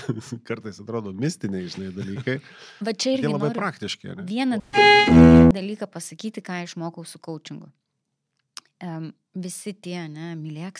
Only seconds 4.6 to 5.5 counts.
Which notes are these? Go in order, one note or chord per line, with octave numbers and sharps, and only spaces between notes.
G#4
E2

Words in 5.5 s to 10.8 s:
dalyką pasakyti, ką išmokau su coachingu. Um, visi tie, ne, mylėk